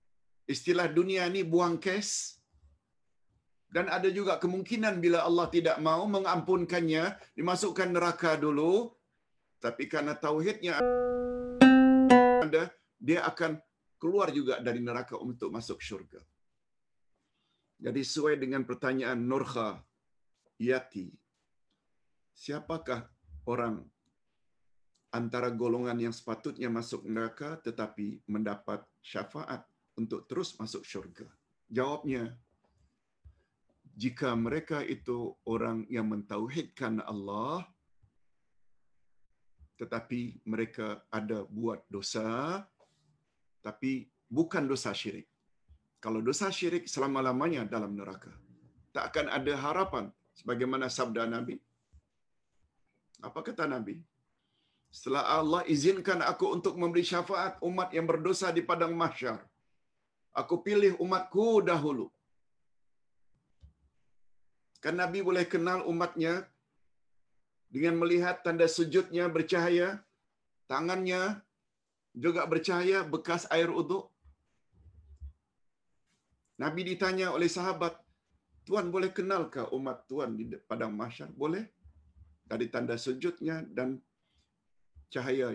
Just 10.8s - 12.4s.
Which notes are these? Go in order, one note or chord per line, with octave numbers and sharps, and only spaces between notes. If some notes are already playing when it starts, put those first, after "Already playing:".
Already playing: B3
C4
B3